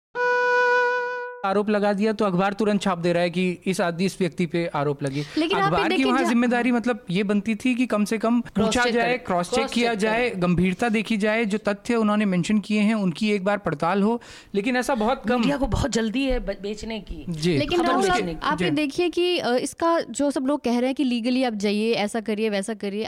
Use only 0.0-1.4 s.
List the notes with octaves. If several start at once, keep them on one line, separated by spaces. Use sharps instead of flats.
B4